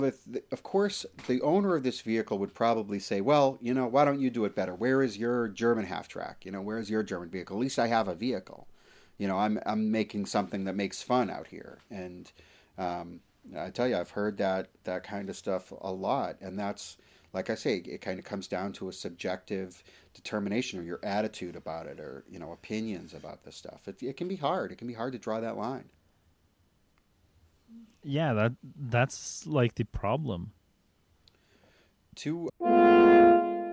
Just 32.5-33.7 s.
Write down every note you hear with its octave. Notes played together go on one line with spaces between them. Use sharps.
G#3 A3 B3 F4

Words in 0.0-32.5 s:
the, the, of course, the owner of this vehicle would probably say, "Well, you know, why don't you do it better? Where is your German half track? You know, where is your German vehicle? At least I have a vehicle. You know, I'm I'm making something that makes fun out here." And um, I tell you, I've heard that that kind of stuff a lot, and that's like I say, it kind of comes down to a subjective determination or your attitude about it, or you know, opinions about this stuff. It, it can be hard. It can be hard to draw that line. Yeah, that that's like the problem. Two